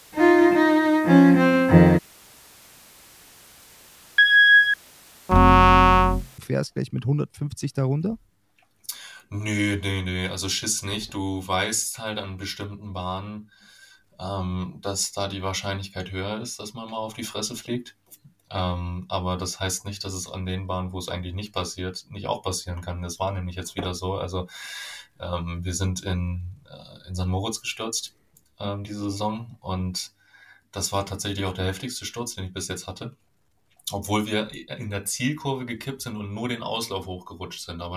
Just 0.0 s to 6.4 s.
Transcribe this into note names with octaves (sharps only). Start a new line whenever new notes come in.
D#4 F4
D#4
F3 C#4
C4
F2 D#3
G#6
F1 F#3 C4